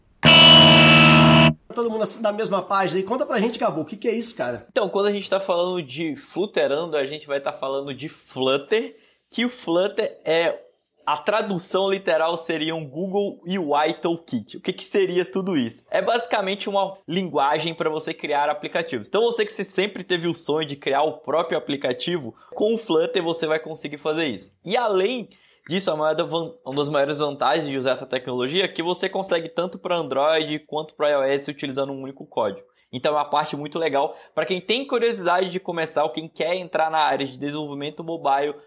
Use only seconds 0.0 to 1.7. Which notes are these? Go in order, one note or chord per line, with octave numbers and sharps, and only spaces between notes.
D#2 E4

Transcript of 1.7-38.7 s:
todo mundo na mesma página. E conta pra gente, Gabo, o que que é isso, cara? Então, quando a gente tá falando de de Flutterando, a gente vai estar tá falando de Flutter, que o Flutter é a tradução literal seria um Google UI Toolkit. O que, que seria tudo isso? É basicamente uma linguagem para você criar aplicativos. Então você que sempre teve o sonho de criar o próprio aplicativo, com o Flutter você vai conseguir fazer isso. E além disso, uma das maiores vantagens de usar essa tecnologia é que você consegue tanto para Android quanto para iOS utilizando um único código. Então é uma parte muito legal para quem tem curiosidade de começar ou quem quer entrar na área de desenvolvimento mobile,